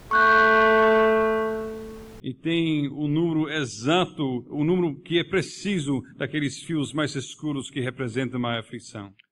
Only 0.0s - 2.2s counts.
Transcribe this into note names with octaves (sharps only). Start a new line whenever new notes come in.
A3 C#6 F#6 G6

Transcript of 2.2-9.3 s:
e tem o número exato, o número que é preciso daqueles fios mais escuros que representam a aflição.